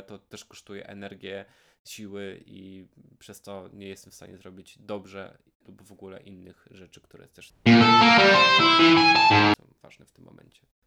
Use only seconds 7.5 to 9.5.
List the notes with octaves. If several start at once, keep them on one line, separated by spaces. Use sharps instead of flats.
A#2
A4
A#3
G3
C5
E4
E3
G#5
A5
G#2